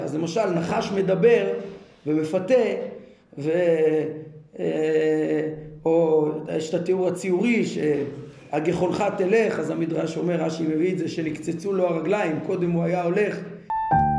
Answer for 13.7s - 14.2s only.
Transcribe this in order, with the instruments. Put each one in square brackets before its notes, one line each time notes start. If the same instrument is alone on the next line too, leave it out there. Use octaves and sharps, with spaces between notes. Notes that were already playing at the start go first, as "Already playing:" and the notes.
Already playing: [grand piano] A5
D2 G5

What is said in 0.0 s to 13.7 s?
אז למשל נחש מדבר ומפתה ו... אה, או יש את התיאור הציורי שהגחונך תלך, אז המדרש אומר, רש"י מביא את זה, שנקצצו לו הרגליים, קודם הוא היה הולך,